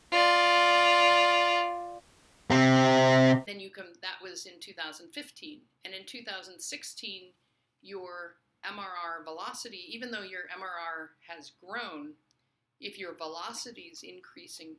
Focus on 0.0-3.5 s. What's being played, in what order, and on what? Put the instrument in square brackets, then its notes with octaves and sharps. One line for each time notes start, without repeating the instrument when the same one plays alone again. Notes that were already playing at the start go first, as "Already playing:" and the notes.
[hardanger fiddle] F4 D5
[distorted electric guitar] C3 C4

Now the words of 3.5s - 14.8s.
then you come, that was in 2015. And in 2016, your MRR velocity, even though your MRR has grown, if your velocity is increasing